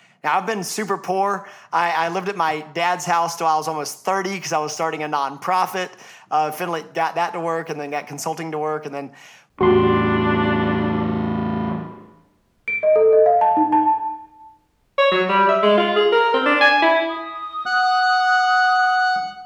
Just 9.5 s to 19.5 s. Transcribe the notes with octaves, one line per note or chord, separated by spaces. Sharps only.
E2 A2 D4 F#4 G4 C6
D7
D#5
A4
D#5
F5
A5
D#4
A5
C#5
F#3
G3
E5
G#3
F4
G#4
A#4
C4
D4
G#5
E4
D#6
F#5 F#6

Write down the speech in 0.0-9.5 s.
Now, I've been super poor. I, I lived at my dad's house till I was almost 30 because I was starting a nonprofit. Uh, finally got that to work and then got consulting to work. And then,